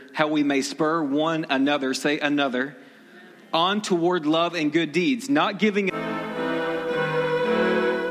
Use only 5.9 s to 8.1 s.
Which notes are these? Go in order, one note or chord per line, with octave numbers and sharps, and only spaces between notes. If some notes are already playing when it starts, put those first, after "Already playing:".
Already playing: E3 A3 C4 D#4 A4
E3 G3 C4 D#4 B4
D#3 G3 C4 B4
F#3 A3 C4 E4